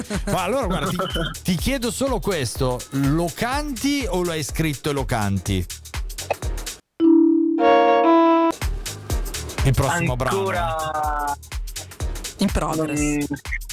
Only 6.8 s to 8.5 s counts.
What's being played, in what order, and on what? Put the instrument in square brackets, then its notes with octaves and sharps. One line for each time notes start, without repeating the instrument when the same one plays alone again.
[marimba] D4 E4
[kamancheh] A#3 C#5
E4